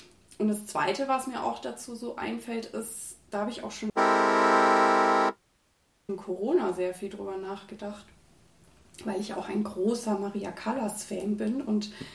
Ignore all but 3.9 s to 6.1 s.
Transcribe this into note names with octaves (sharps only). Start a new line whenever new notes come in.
G#3 C4 E4 G4 A4 A#4